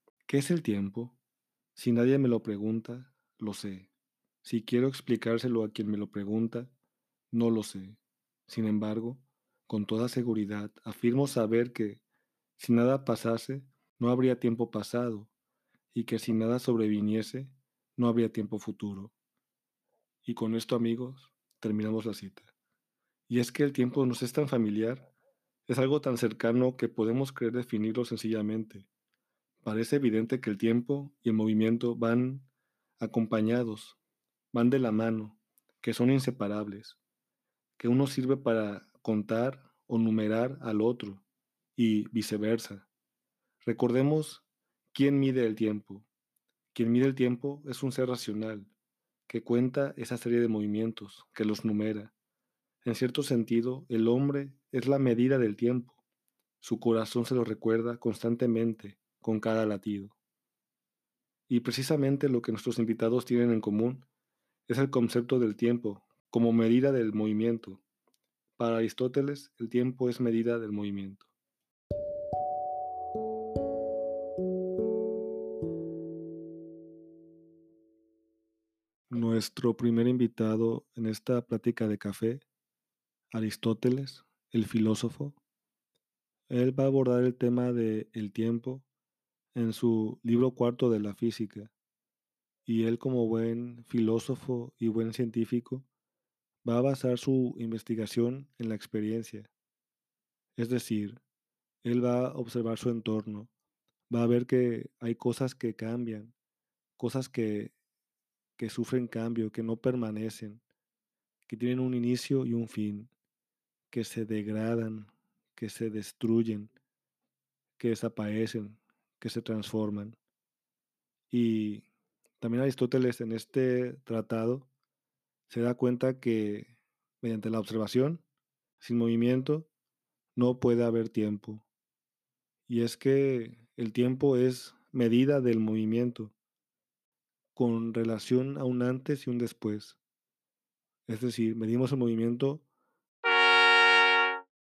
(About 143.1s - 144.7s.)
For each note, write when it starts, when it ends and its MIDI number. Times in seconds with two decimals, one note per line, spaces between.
143.26 144.35 61
143.26 144.35 66
143.26 144.35 70